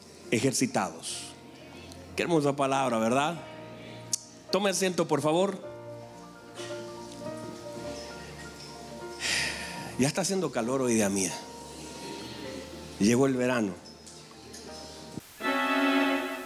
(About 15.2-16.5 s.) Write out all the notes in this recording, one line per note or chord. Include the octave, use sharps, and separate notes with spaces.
C4 C#4 F#4 D#5 E5 A5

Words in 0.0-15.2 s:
ejercitados. Qué hermosa palabra, ¿verdad? Tome asiento, por favor. Ya está haciendo calor hoy día mía. Llegó el verano.